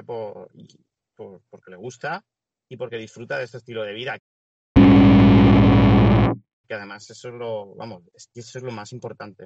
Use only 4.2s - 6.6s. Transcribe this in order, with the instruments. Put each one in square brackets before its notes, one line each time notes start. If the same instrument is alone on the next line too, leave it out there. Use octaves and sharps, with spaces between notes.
[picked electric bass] A#1 G#2 G3 C#4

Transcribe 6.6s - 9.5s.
que además eso es lo, vamos, eso es lo más importante,